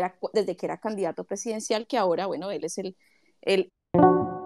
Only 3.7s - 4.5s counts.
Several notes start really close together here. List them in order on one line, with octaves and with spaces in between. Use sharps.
F3 D4 F#4